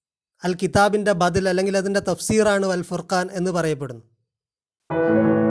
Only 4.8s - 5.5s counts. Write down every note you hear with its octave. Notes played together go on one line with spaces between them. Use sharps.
E3 B4
A2
C#5
E3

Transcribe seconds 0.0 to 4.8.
അൽ കിതാബിന്റെ ബദൽ അല്ലെങ്കിൽ അതിന്റെ തഫ്സീറാണ് വൽ ഫുർഖാൻ എന്ന് പറയപ്പെടുന്നു.